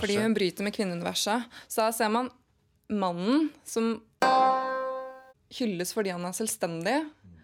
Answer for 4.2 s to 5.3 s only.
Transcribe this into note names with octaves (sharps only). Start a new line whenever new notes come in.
C4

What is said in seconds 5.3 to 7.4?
hylles fordi han er selvstendig,